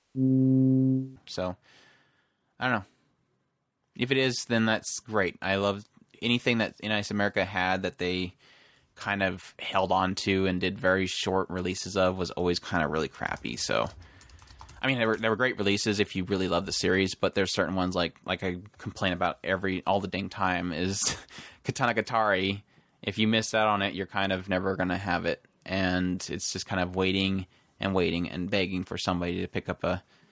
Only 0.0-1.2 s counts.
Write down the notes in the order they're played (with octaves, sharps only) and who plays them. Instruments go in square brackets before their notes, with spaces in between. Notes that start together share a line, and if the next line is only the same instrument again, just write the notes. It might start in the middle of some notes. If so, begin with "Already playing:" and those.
[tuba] C3